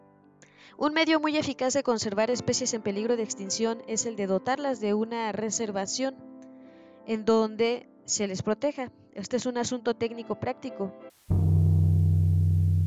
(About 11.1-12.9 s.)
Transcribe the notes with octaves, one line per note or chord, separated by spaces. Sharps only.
F#2 D#3 G3